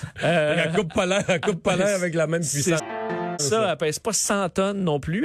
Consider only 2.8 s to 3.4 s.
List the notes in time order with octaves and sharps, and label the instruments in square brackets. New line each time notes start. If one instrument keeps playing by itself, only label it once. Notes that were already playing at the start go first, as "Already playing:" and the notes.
Already playing: [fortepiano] A2 F4 G4
A3
F3